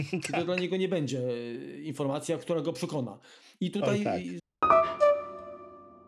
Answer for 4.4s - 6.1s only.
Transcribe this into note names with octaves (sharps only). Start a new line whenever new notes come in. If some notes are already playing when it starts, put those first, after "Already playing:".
D#6
E5 D6
D5